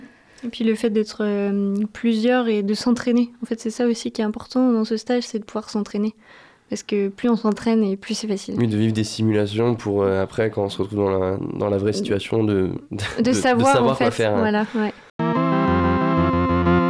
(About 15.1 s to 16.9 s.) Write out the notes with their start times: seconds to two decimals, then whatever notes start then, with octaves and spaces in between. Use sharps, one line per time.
15.19 E3 A#3
15.35 E3 C4
15.52 G3
15.68 F2
15.84 G3
16.01 E3
16.17 F2
16.33 F2
16.49 F2
16.66 F3 C4